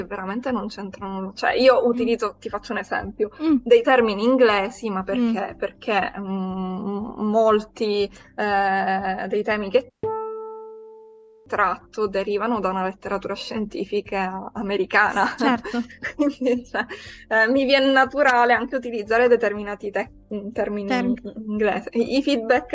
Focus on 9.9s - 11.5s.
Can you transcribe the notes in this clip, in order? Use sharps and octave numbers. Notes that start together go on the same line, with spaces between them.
A4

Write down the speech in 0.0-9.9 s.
veramente non c'entrano. Cioè, io mm. utilizzo, mm. ti faccio un esempio, mm. dei termini inglesi, ma perché? Mm. Perché mm, molti eh, dei temi che